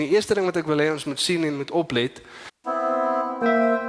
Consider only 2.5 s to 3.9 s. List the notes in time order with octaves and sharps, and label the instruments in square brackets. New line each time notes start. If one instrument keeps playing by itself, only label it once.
[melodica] B3 C4 E4
[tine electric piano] A#3 E5 [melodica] C5 G5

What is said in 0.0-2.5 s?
Die eerste ding wat ek wil hê ons moet sien en moet oplet,